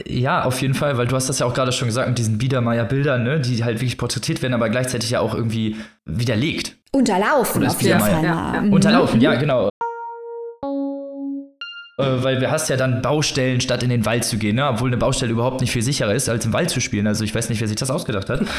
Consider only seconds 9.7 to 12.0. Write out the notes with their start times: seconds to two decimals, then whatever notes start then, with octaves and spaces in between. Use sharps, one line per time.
9.81 A#4
10.63 C#4
11.61 F6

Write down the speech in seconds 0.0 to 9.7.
ja, auf jeden Fall, weil du hast das ja auch gerade schon gesagt mit diesen Biedermeier-Bildern, ne, die halt wirklich porträtiert werden, aber gleichzeitig ja auch irgendwie widerlegt. Unterlaufen auf jeden Fall. Ja, ja. Unterlaufen, ja, genau.